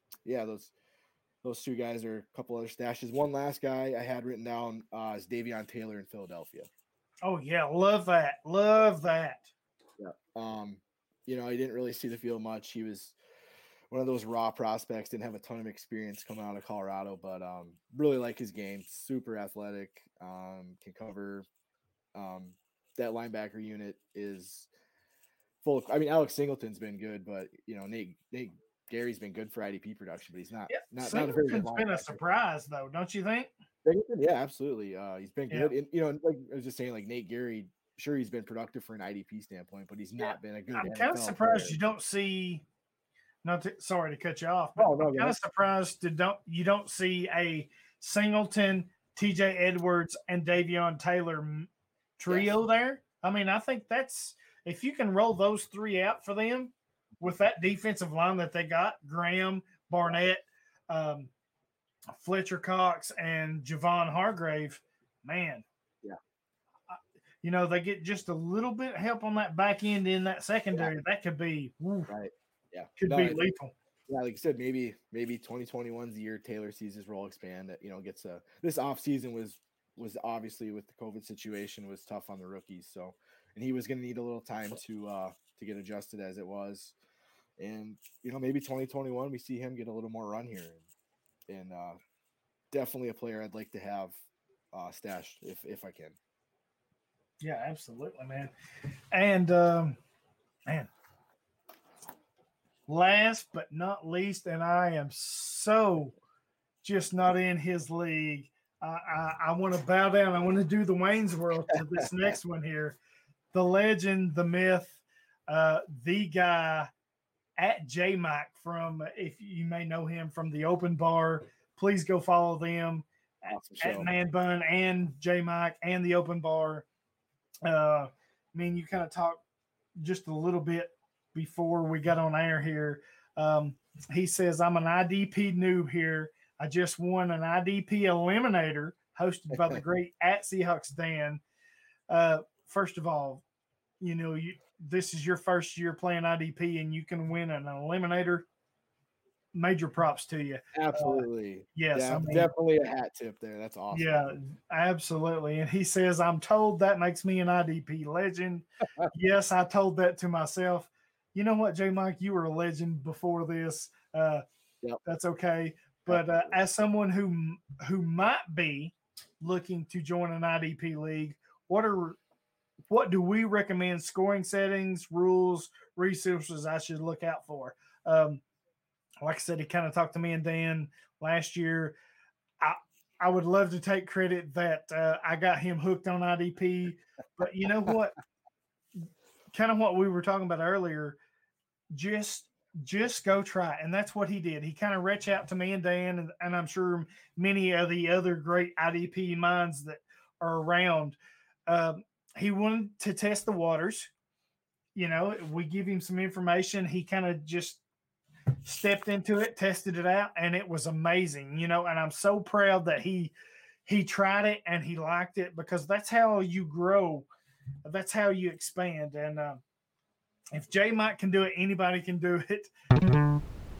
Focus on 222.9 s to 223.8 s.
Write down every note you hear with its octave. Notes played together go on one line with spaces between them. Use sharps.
B2
D3
F#3
B2
D3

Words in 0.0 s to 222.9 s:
yeah, those those two guys are a couple other stashes. One last guy I had written down uh, is Davion Taylor in Philadelphia. oh yeah, love that, love that. Um, you know, he didn't really see the field much. He was one of those raw prospects, didn't have a ton of experience coming out of Colorado, but um, really like his game. Super athletic, um, can cover. Um, that linebacker unit is full of. I mean, Alex Singleton's been good, but you know, Nate Nate Gerry's been good for IDP production, but he's not Yeah, not, not a very good Singleton's been a surprise though, don't you think? Singleton, yeah, absolutely. Uh, he's been Yeah. good. And, you know, like I was just saying, like Nate Gerry, sure he's been productive for an IDP standpoint, but he's Yeah, not been a good. I'm kind of surprised player. you don't see. Not to, sorry to cut you off, but No, no, I'm kind yeah. of surprised to don't you don't see a Singleton, T.J. Edwards, and Davion Taylor trio there. I mean, I think that's if you can roll those three out for them with that defensive line that they got, Graham, Barnett, um, Fletcher Cox, and Javon Hargrave. Man, Yeah. I- You know, they get just a little bit of help on that back end in that secondary. That could be woo, Right. Yeah. could No, be lethal. yeah, like I said, maybe maybe 2021's the year Taylor sees his role expand. That you know gets a this off season was was obviously with the COVID situation was tough on the rookies. So and he was going to need a little time to uh to get adjusted as it was. And you know maybe 2021 we see him get a little more run here and, and uh definitely a player I'd like to have uh stashed if if I can. Yeah, absolutely, man. And um, man, last but not least, and I am so just not in his league. I, I, I want to bow down. I want to do the Wayne's World to this next one here. The legend, the myth, uh, the guy at J Mike from, if you may know him from the Open Bar, please go follow them Awesome at show. Man Bun and J Mike and the Open Bar. Uh, I mean, you kind of talked just a little bit before we got on air here. Um, he says, I'm an IDP noob here. I just won an IDP eliminator hosted by the great at Seahawks Dan. Uh, first of all, you know, you this is your first year playing IDP and you can win an eliminator. Major props to you. Absolutely. Yes, yeah, I mean- definitely a hat tip there. That's awesome. Yeah, absolutely. And he says, I'm told that makes me an IDP legend. yes, I told that to myself. You know what, J Mike, you were a legend before this. Uh, Yep. That's okay. But uh, as someone who who might be looking to join an IDP league, what are what do we recommend scoring settings, rules, resources I should look out for? Um, like I said, he kind of talked to me and Dan last year. I I would love to take credit that uh, I got him hooked on IDP, but you know what? kind of what we were talking about earlier. Just just go try and that's what he did. He kind of reached out to me and Dan, and, and I'm sure many of the other great IDP minds that are around. Um, he wanted to test the waters. You know, we give him some information. He kind of just stepped into it, tested it out, and it was amazing. You know, and I'm so proud that he he tried it and he liked it because that's how you grow. That's how you expand. And uh, if J Mike can do it, anybody can do it.